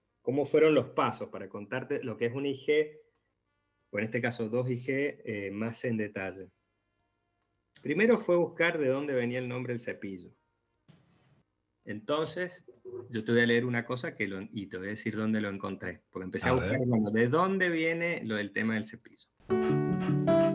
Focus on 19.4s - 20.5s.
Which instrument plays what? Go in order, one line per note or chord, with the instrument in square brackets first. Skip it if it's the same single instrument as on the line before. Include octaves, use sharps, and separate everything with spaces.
[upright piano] A3 [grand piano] F#4
[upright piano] D3
F#3
D3
[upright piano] G3 [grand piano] E4